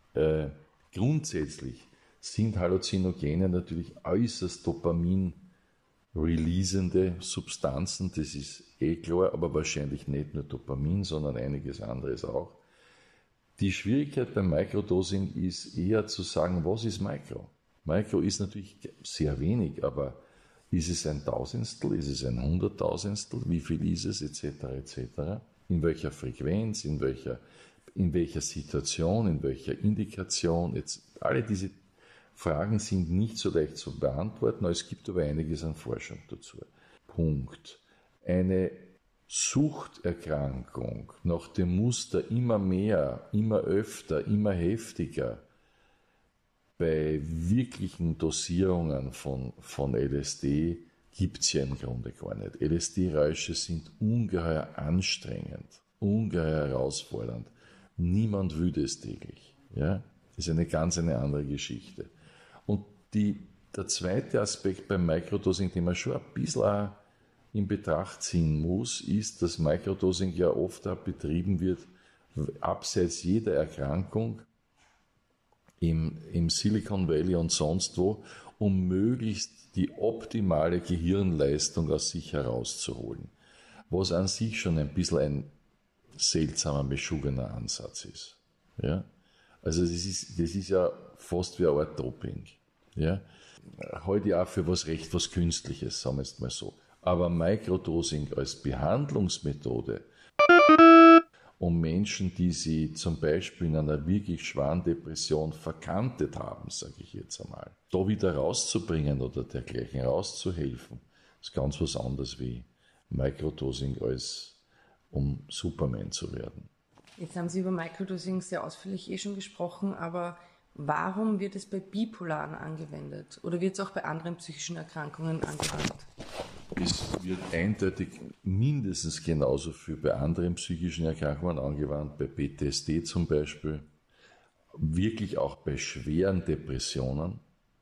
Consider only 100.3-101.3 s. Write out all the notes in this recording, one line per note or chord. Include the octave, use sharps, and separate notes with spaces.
D5
F4
D5
D#4
E4